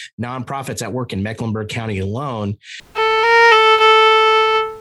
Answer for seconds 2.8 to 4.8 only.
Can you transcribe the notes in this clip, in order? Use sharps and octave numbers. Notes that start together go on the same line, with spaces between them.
A4
A#4
A4
A4